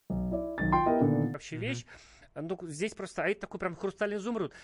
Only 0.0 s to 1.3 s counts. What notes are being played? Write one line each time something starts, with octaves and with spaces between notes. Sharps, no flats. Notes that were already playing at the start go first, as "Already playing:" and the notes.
B1
E4 D5
B1 D#3 A6
F4 G5 C6
B3 E4 G4 A#4 D#5 G5
A#2 D3 D#3 B3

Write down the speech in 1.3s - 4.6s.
вообще вещь. Ну, здесь просто, а это такой прям хрустальный изумруд.